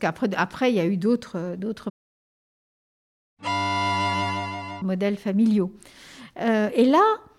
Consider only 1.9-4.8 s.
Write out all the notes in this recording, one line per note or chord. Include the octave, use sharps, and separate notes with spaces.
G2 D4 F5 B5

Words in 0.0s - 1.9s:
qu'après, après, il y a eu d'autres, euh,